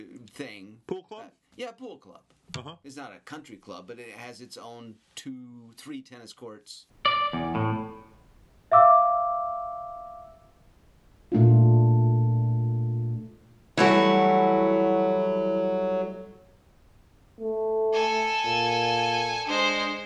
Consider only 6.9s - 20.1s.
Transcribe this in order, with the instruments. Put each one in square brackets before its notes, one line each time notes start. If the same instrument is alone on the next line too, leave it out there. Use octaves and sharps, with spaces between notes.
[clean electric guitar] D5
E2
A2
[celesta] E5 F5 D6 E6
[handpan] A#2 A3 D4 F4
[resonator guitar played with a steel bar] E3 F#4 [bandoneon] F#3 [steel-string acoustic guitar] G3 A3 E4
[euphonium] A3
[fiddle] A4 G#5
[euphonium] A#2
[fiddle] G#3 C5 [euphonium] D4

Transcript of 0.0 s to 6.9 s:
thing. Pool club? yeah, pool club. Uh huh. It's not a country club, but it has its own two, three tennis courts.